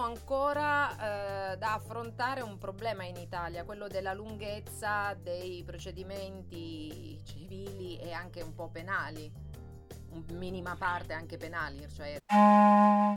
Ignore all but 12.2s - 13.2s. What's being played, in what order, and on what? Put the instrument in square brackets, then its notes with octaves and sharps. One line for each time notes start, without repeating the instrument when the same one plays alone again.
[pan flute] G#3 [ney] G#5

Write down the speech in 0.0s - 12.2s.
ancora eh, da affrontare un problema in Italia, quello della lunghezza dei procedimenti civili e anche un po' penali, in minima parte anche penali, cioè